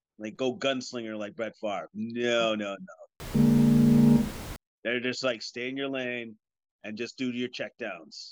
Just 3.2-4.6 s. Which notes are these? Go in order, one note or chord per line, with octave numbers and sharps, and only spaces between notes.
D3 G#3 A#3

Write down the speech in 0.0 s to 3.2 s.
like go gunslinger like Brett Favre. No, no, no.